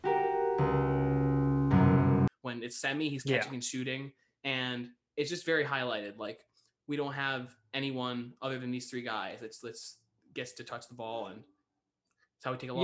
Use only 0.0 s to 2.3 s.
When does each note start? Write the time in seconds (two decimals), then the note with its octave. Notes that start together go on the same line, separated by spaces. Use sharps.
0.04 F#4 G4 A#4
0.58 C#2
1.70 G1 C2 F#2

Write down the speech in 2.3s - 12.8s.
When it's semi, he's catching yeah. and shooting. And it's just very highlighted. Like we don't have anyone other than these three guys that's that's gets to touch the ball and that's how we take a loss.